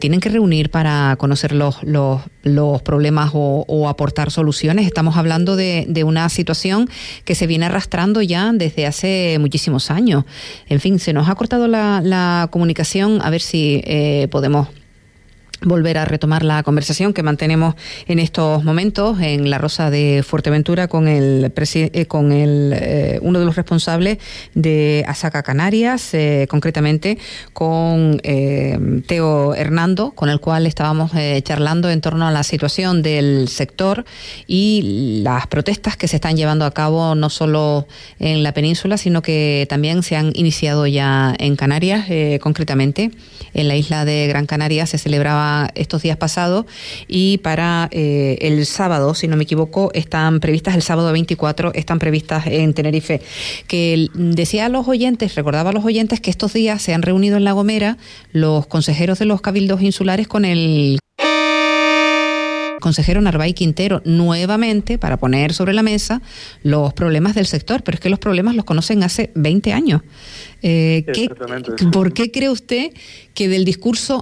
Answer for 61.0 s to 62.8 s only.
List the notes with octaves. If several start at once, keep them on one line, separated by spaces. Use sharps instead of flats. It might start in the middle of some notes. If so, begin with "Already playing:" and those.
D#4 D5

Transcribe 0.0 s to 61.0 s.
tienen que reunir para conocer los, los, los problemas o, aportar soluciones. Estamos hablando de, de, una situación que se viene arrastrando ya desde hace muchísimos años. En fin, se nos ha cortado la, la comunicación. A ver si eh, podemos volver a retomar la conversación que mantenemos en estos momentos en la Rosa de Fuerteventura con el eh, con el eh, uno de los responsables de Asaca Canarias, eh, concretamente con Teo Hernando, con el cual estábamos charlando en torno a la situación del sector y las protestas que se están llevando a cabo no solo en la península, sino que también se han iniciado ya en Canarias, concretamente en la isla de Gran Canaria se celebraba estos días pasados y para eh, el sábado, si no me equivoco, están previstas, el sábado 24, están previstas en Tenerife. Que decía a los oyentes, recordaba a los oyentes que estos días se han reunido en La Gomera los consejeros de los cabildos insulares con el